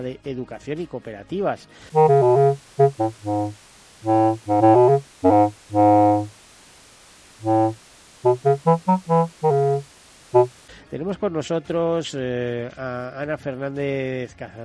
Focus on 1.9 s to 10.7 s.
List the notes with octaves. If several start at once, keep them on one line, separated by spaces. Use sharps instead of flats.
D#3
C#3
B2
C#3
C#3
A2
G#2
A2
G#2
A2
B2
C#3
F#2
G#2
G#2
A2
B2
C#3
E3
F#3
E3
D#3
C#3
B2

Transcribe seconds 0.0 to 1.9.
de educación y cooperativas.